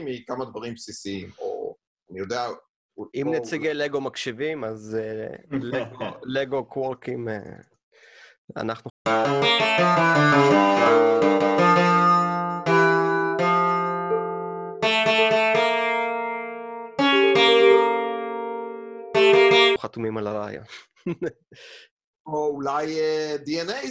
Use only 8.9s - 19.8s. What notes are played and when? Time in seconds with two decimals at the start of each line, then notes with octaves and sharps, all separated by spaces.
9.06 A2 C#5
9.25 C#3
9.42 A#3
9.60 A3
9.78 F3
9.96 E3
10.15 D3
10.32 C#3
10.51 G2
10.77 A#2
10.86 A2 A#4
11.22 G2 A4
11.40 G2
11.58 F3
11.76 F3
12.66 E3 G4
13.39 F3
14.10 A4
14.82 A3
15.06 A3
15.18 A4
15.31 A3
15.54 A#3 A4
16.99 C#4
17.12 G4
17.23 A4
17.35 A#3
17.47 A#4
17.60 G4
17.71 A4
19.14 A3 G4
19.22 A4
19.29 G4
19.33 A#3
19.39 A4
19.51 A#3